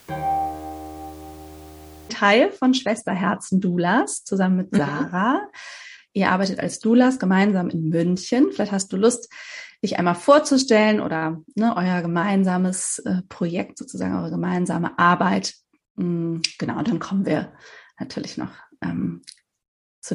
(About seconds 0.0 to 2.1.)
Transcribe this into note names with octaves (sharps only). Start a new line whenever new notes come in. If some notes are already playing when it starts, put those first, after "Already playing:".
D#2 G5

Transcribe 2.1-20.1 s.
Teil von Schwesterherzen Dulas zusammen mit mhm. Sarah. Mhm. Ihr arbeitet als Dulas gemeinsam in München. Vielleicht hast du Lust, dich einmal vorzustellen oder ne, euer gemeinsames äh, Projekt, sozusagen eure gemeinsame Arbeit. Mm, genau, und dann kommen wir natürlich noch ähm, zu